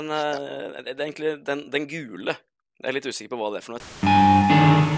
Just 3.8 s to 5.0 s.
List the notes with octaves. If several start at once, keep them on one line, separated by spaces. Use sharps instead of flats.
G2 G#5
D3 D#3 D4 G#4